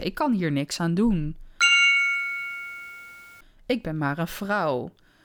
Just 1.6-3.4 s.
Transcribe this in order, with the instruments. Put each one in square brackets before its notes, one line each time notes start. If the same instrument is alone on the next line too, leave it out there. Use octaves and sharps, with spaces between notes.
[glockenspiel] F6 C#7 F7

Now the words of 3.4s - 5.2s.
Ik ben maar een vrouw.